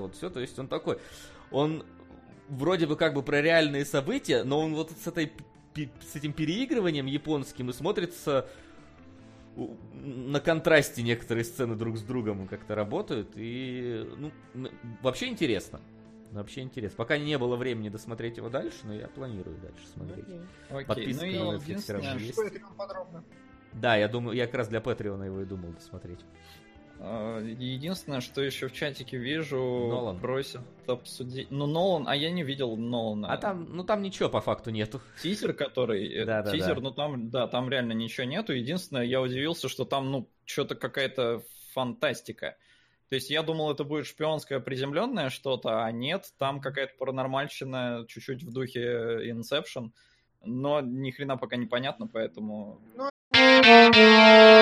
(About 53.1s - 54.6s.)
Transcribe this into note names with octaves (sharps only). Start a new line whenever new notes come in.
A#3 C4
A3 A#3
A3 A#3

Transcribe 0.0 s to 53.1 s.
вот все, то есть он такой, он вроде бы как бы про реальные события, но он вот с этой с этим переигрыванием японским и смотрится на контрасте некоторые сцены друг с другом как-то работают. И ну, вообще интересно. Вообще интересно. Пока не было времени досмотреть его дальше, но я планирую дальше смотреть. Окей. Подписка ну, на Netflix все равно есть. Подробно. Да, я думаю, я как раз для Патреона его и думал досмотреть. А, единственное, что еще в чатике вижу, Нолан. просят обсудить. Ну, Нолан, а я не видел Нолана. А там, ну там ничего по факту нету. Тизер, который. Э, да, да, тизер, да. ну там, да, там реально ничего нету. Единственное, я удивился, что там, ну, что-то какая-то фантастика. То есть я думал, это будет шпионское приземленное что-то, а нет, там какая-то паранормальщина чуть-чуть в духе Inception но ни хрена пока непонятно, поэтому... Ну,